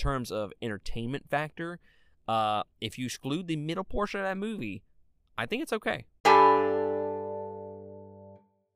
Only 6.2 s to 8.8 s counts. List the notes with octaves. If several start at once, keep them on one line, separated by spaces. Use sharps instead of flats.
G2 D4 G4 A4 G#5 A5